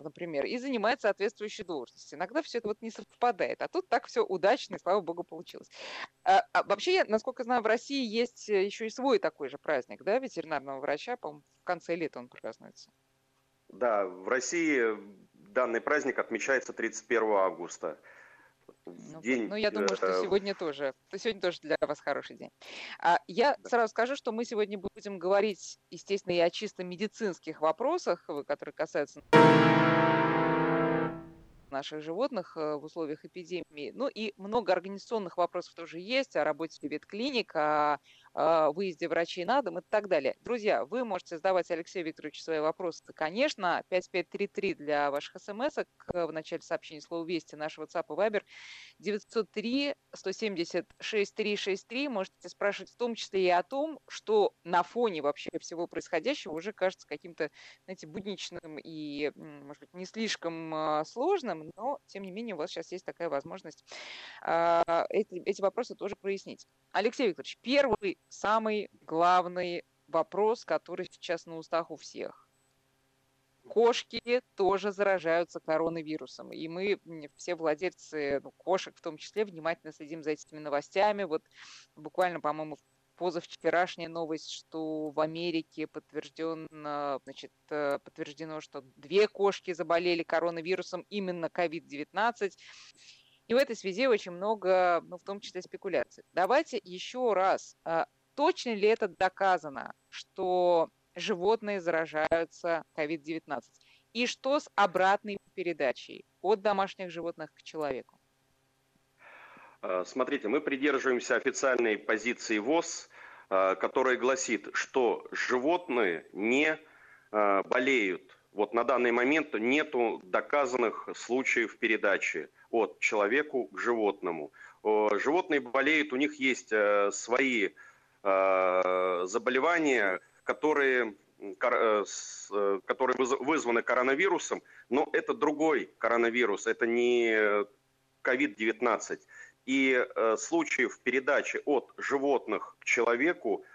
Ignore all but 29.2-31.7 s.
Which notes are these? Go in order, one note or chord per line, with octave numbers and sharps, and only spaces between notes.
C3 D#3 E3 A3 E4 A#4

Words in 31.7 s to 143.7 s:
наших животных э, в условиях эпидемии. Ну и много организационных вопросов тоже есть, о работе ветклиник, о выезде врачей на дом и так далее. Друзья, вы можете задавать Алексею Викторовичу свои вопросы, конечно, 5533 для ваших смс в начале сообщения слова «Вести» нашего WhatsApp и Viber 903 170 6363. Можете спрашивать в том числе и о том, что на фоне вообще всего происходящего уже кажется каким-то, знаете, будничным и, может быть, не слишком а, сложным, но, тем не менее, у вас сейчас есть такая возможность а, эти, эти вопросы тоже прояснить. Алексей Викторович, первый самый главный вопрос, который сейчас на устах у всех. Кошки тоже заражаются коронавирусом. И мы, все владельцы ну, кошек в том числе, внимательно следим за этими новостями. Вот буквально, по-моему, позавчерашняя новость, что в Америке подтверждено, значит, э, подтверждено, что две кошки заболели коронавирусом, именно COVID-19. И в этой связи очень много, ну, в том числе спекуляций. Давайте еще раз а, точно ли это доказано, что животные заражаются COVID-19? И что с обратной передачей от домашних животных к человеку? А, смотрите, мы придерживаемся официальной позиции ВОЗ, а, которая гласит, что животные не а, болеют. Вот на данный момент нету доказанных случаев передачи от человеку к животному. Животные болеют, у них есть э, свои Э, заболевания, которые, э, э, которые вызваны коронавирусом, но это другой коронавирус, это не COVID-19. И случаев передачи от животных к человеку